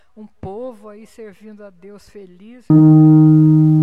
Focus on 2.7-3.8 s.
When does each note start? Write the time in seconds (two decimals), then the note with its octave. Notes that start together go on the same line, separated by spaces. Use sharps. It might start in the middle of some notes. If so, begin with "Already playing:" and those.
Already playing: D#3